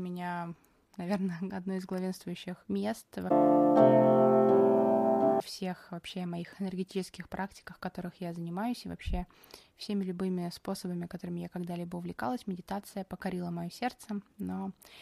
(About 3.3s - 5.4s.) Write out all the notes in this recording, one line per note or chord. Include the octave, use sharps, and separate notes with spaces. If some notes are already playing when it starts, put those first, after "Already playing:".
Already playing: D3 F3 A3 D4
C3 A3 C4
A2 G3 C4
D3 A3 D4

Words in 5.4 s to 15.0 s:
всех вообще моих энергетических практиках, которых я занимаюсь, и вообще всеми любыми способами, которыми я когда-либо увлекалась. Медитация покорила мое сердце, но